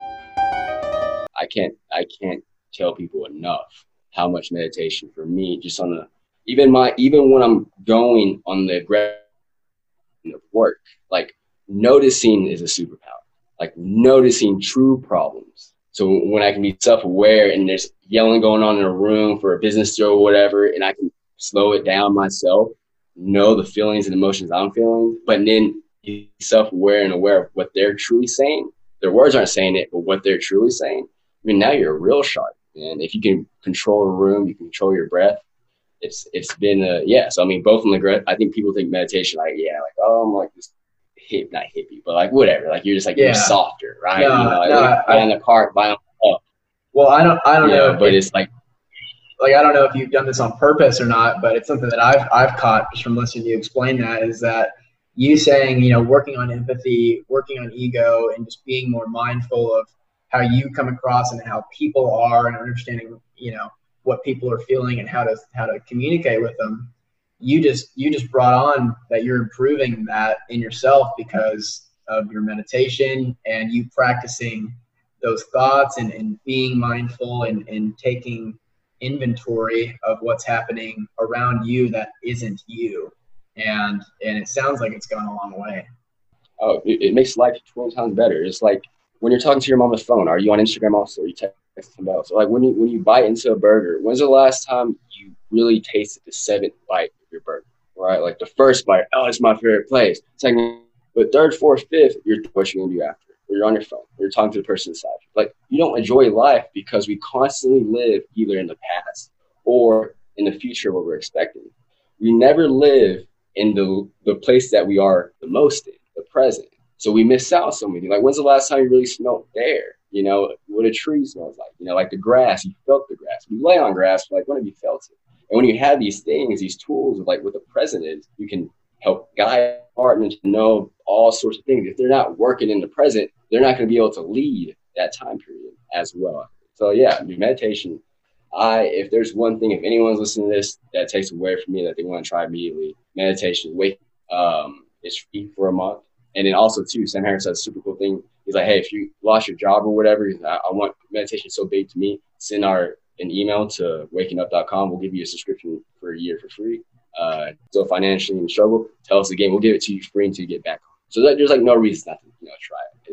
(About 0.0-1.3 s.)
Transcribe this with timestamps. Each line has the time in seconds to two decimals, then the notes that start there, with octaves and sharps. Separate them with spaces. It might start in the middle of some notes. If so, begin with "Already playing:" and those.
Already playing: G5
0.37 G5
0.52 F#5
0.68 D#5
0.83 D5
0.92 D#5
1.02 D5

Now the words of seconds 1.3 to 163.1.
I can't I can't tell people enough how much meditation for me just on the even my even when I'm going on the of work, like noticing is a superpower. Like noticing true problems. So when I can be self-aware and there's yelling going on in a room for a business deal or whatever, and I can slow it down myself know the feelings and emotions I'm feeling, but then be self-aware and aware of what they're truly saying. Their words aren't saying it, but what they're truly saying. I mean, now you're a real shark, and if you can control a room, you can control your breath. It's it's been a yeah. So I mean, both in the I think people think meditation like yeah, like oh, I'm like this hip, not hippie, but like whatever. Like you're just like yeah. you're softer, right? No, you know, like, no, like, I, the cart, buy on. Well, I don't, I don't know, know, but it's like like I don't know if you've done this on purpose or not, but it's something that I've I've caught just from listening to you explain that is that you saying you know working on empathy, working on ego, and just being more mindful of how you come across and how people are, and understanding you know what people are feeling and how to how to communicate with them. You just you just brought on that you're improving that in yourself because of your meditation and you practicing those thoughts and, and being mindful and, and taking inventory of what's happening around you that isn't you. And and it sounds like it's gone a long way. Oh it, it makes life 12 times better. It's like when you're talking to your mom on the phone are you on instagram also? Or you text somebody else so like when you when you bite into a burger when's the last time you really tasted the seventh bite of your burger? Right? Like the first bite oh it's my favorite place. Second but third fourth fifth you're what you're gonna do after you're on your phone, you're talking to the person inside you. Like you don't enjoy life because we constantly live either in the past or in the future what we're expecting. We never live in the the place that we are the most in, the present. So we miss out so many. Like when's the last time you really smelled air? You know, what a tree smells like. You know, like the grass, you felt the grass. We lay on grass, like when have you felt it? And when you have these things, these tools of like what the present is, you can help guide partners to know all sorts of things. If they're not working in the present, they're not going to be able to lead that time period as well. So yeah, meditation. I if there's one thing, if anyone's listening to this that takes away from me that they want to try immediately, meditation. Wait, um, it's free for a month, and then also too, Sam Harris has a super cool thing. He's like, hey, if you lost your job or whatever, I, I want meditation so big to me. Send our an email to wakingup.com. We'll give you a subscription for a year for free. Uh, so financially in struggle, tell us again. We'll give it to you free until you get back home. So that, there's like no reason not to you know try it.